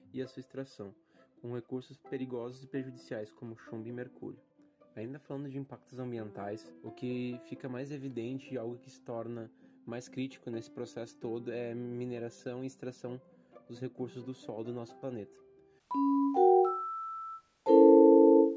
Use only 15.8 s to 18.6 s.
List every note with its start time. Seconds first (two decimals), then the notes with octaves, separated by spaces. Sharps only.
15.91 C#4 B5
16.34 F#4 A#4 F#5 G5
16.65 E6
17.66 C#4 E4 A4 A#4 C5 A5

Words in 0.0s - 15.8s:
e a sua extração, com recursos perigosos e prejudiciais como chumbo e mercúrio. Ainda falando de impactos ambientais, o que fica mais evidente e algo que se torna mais crítico nesse processo todo é mineração e extração dos recursos do solo do nosso planeta.